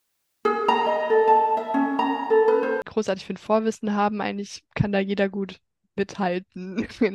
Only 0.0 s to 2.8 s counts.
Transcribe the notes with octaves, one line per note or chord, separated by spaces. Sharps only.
G#4
A#5
D#5
A4
A5
E5
C#4
A#5
A4
B4
C5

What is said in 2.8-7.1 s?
großartig für ein Vorwissen haben, eigentlich kann da jeder gut mithalten, in